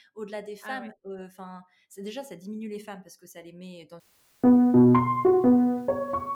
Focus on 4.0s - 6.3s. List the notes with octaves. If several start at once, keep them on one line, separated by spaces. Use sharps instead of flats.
B3
B2
C6
F#4
B3
C#5
C#6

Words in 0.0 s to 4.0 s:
Au-delà des Ah ouais. femmes, heu, enfin, c'est déjà ça diminue les femmes parce que ça les met dans